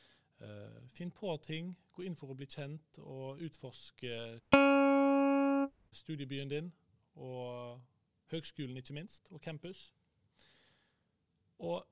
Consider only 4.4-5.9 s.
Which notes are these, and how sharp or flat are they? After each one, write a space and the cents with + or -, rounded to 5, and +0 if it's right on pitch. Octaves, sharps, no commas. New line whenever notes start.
C#4 +0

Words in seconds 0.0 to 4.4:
Uh, finn på ting, gå inn for å bli kjent og utforske